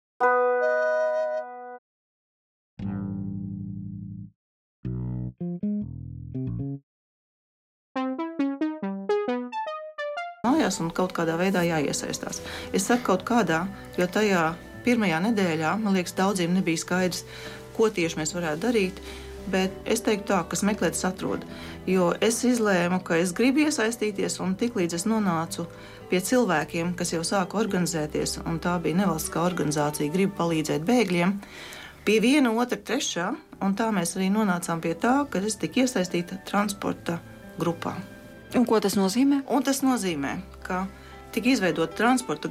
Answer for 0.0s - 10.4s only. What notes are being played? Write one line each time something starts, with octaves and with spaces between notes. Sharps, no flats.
B3 B4
D#5
A1 G2
B1
F3
G#3
E1
C3
A#1
C#3
C4
E4
C#4
D#4
G3
G#4
B3
A5
D#5
D5
F5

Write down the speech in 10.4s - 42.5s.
mājās un kaut kādā veidā jāiesaistās. Es saku kaut kādā, jo tajā pirmajā nedēļā man liekas, daudziem nebija skaidrs, ko tieši mēs varētu darīt. Bet es teiktu, tā, kas meklē, tas atrod. Jo es izlēmu, ka es gribu iesaistīties, un tiklīdz es nonācu pie cilvēkiem, kas jau sāka organizēties, un tā bija nevalstiskā organizācija, grib palīdzēt bēgļiem. Pie viena, otra, trešā, un tā mēs arī nonācām pie tā, ka es tiku iesaistīta transporta grupā. Un ko tas nozīmē? Un tas nozīmē, ka tika izveidota transporta